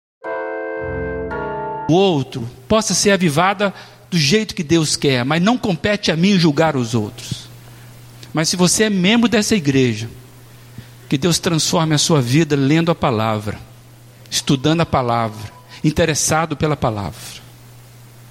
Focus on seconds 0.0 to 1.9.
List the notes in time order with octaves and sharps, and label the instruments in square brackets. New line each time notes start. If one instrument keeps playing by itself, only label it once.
[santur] F#3 E4 F#5 [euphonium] A4 [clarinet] C5
[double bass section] C2 F2
[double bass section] D3 [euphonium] G#3 [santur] A#4 C#5 A5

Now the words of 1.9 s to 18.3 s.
outro possa ser avivada do jeito que Deus quer, mas não compete a mim julgar os outros. Mas se você é membro dessa igreja, que Deus transforme a sua vida lendo a palavra, estudando a palavra, interessado pela palavra.